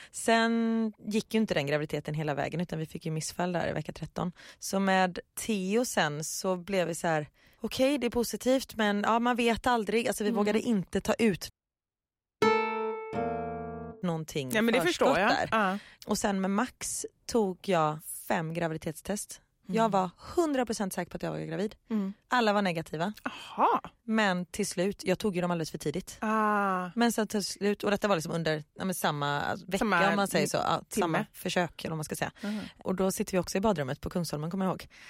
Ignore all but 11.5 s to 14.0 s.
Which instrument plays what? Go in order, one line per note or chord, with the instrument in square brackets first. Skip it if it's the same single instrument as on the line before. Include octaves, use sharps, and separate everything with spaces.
[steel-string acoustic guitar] A3 A#4 [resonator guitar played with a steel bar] A4
[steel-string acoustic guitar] E2 A#3